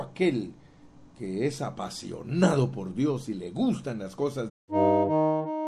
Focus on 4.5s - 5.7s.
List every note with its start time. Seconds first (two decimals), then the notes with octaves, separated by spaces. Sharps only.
4.70 G2 D#4
5.07 D#3 D#4
5.44 D#4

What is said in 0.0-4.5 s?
aquel que es apasionado por Dios y le gustan las cosas